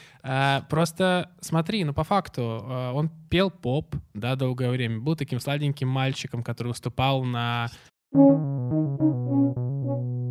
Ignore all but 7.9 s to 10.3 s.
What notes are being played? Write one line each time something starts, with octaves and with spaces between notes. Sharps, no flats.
D#3 C#4
D#3
C#3
B2
D#3 D#4
C#3
C#3 D#4
B2
C#4
B2
C#3
B2 C#4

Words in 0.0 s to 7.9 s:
а, просто смотри, ну, по факту, а, он пел поп, да, долгое время, был таким сладеньким мальчиком, который выступал на...